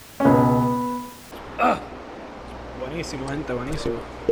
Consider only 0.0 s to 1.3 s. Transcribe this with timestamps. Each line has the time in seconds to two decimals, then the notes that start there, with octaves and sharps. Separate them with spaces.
0.20 C#4
0.25 C#2 B2 B3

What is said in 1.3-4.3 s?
Ah. Buenísimo, gente, buenísimo.